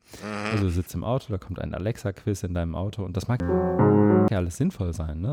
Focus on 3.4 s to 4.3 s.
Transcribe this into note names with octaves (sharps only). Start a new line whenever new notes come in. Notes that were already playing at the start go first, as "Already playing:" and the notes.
Already playing: F2
F#3
G#2
F#3